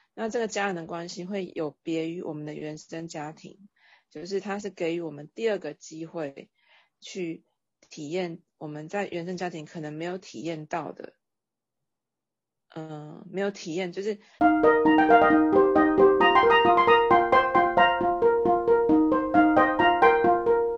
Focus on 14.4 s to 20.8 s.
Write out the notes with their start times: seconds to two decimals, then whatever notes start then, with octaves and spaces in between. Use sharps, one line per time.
14.41 D#4 F5
14.63 A#4 D#5
14.85 D#4 A#5
14.98 G5
15.09 A#4 F5
15.22 D#5 G5
15.30 D#4
15.53 G4 C5
15.76 D#4 D#5 G5
15.98 G4 C5
16.20 F4 A#5 D#6
16.35 G5 C6
16.43 A#4
16.50 A#5 D#6
16.65 F4 D#6
16.77 C6
16.87 A#4 A#5 D#6
17.11 F4 G5 C6
17.32 C5 G5 C6
17.55 F4 G5 C6
17.77 C5 F5 A#5
18.01 F4
18.22 A#4
18.46 F4
18.68 A#4
18.89 D#4
19.12 C5
19.34 D#4 F5
19.57 C5 D#5 G5
19.79 F4 F5 A#5
20.02 A#4 G5 C6
20.24 F4
20.46 A#4